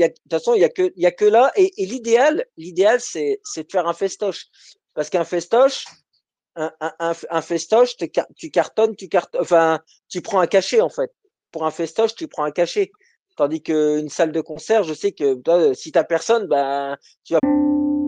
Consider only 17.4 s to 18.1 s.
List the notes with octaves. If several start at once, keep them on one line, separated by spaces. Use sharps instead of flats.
C4 D4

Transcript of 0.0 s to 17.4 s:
de toute façon, il y a que, il y a que là. Et, et l'idéal, l'idéal, c'est, c'est de faire un festoche. Parce qu'un festoche, un, un, un festoche, tu cartonnes, tu cartonnes, enfin, tu prends un cachet en fait. Pour un festoche, tu prends un cachet. Tandis qu'une salle de concert, je sais que toi, si t'as personne, ben, tu vas